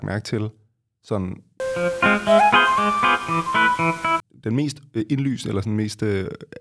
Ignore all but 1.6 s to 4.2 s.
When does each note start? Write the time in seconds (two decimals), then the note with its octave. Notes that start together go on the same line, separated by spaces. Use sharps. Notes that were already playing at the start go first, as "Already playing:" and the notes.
Already playing: C5
1.76 F3
2.02 G#3 C4 F4
2.27 G#3 E5
2.40 G#5
2.53 B3 F4 G#4 C5
2.65 C6
2.78 G#3 D6
3.03 B3 F4 G#4 C5
3.28 E3 D6
3.46 C6
3.54 A3 E4 B4
3.62 B5
3.79 E3 B5
4.05 E4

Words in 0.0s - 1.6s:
mærke til, sådan